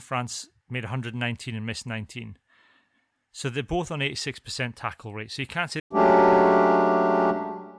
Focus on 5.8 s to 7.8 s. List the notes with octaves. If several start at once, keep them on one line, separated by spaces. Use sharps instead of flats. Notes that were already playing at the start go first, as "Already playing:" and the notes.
F#3 G#3 A3 C#4 D4 G4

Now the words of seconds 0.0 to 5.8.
France made 119 and missed 19. So they're both on 86% tackle rate. So you can't say